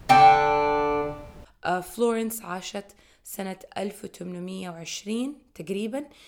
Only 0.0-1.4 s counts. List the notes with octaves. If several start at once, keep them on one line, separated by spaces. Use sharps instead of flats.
D3 D4 G5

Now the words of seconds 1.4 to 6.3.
آه، فلورنس عاشت سنة 1820 تقريبا